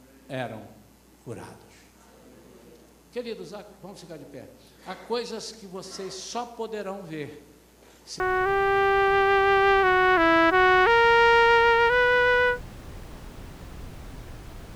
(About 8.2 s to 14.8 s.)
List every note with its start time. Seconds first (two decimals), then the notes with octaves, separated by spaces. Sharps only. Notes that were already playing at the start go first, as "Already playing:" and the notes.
Already playing: F#4
8.46 G4
9.83 F#4
10.17 E4
10.52 F#4
10.87 A#4
11.90 B4